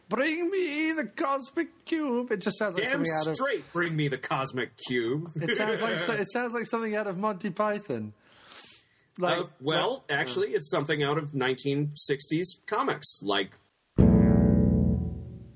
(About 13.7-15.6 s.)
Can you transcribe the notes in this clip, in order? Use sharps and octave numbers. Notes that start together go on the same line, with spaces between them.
B1 E2 A2